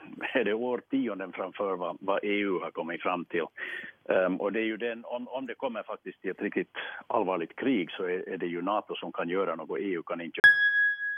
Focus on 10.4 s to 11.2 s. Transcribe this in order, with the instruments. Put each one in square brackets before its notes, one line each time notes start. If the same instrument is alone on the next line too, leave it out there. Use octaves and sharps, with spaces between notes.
[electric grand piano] G#6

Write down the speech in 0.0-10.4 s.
är det årtionden framför vad, vad EU har kommit fram till. Um, och det är ju den, om, om det kommer faktiskt till ett riktigt allvarligt krig så är, är det ju NATO som kan göra något, EU kan inte